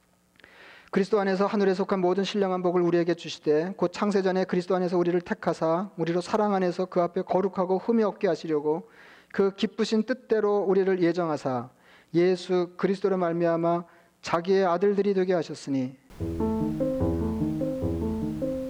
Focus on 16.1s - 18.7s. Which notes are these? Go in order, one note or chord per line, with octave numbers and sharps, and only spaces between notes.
E2
A3
D#3
C4
E2
A3
D#3
C4
E2
A3
D#3
C4